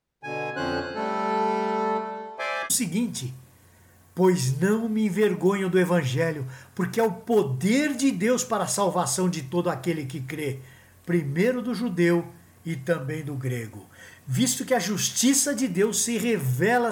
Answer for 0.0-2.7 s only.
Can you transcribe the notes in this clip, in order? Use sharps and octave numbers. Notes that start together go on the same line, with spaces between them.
B2 D3 G#5
F2 D3 F3 C#4 C5 F#6
G3 A3 A4
C5 D5 E5 G#5 C6 D6